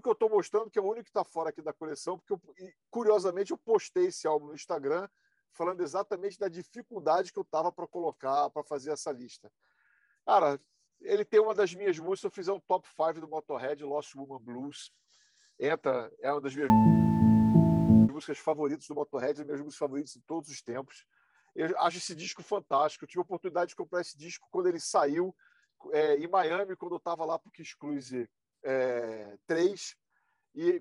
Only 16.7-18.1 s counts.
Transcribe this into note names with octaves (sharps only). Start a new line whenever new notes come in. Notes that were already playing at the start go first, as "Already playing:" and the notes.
Already playing: A2 A5
E3
A2
E3
A2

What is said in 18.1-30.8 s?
músicas favoritas do Motorhead, das minhas músicas favoritas de todos os tempos. Eu acho esse disco fantástico. Eu tive a oportunidade de comprar esse disco quando ele saiu é, em Miami, quando eu estava lá para o Cruise é, 3. E